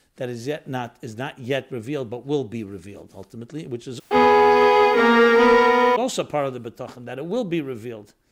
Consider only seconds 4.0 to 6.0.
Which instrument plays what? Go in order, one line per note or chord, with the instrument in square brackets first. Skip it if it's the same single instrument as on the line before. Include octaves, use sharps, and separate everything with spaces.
[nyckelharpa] B3 [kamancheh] G#4
[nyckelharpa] A#3 [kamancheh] A#4
[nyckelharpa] B3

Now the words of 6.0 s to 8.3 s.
also part of the betachin that it will be revealed,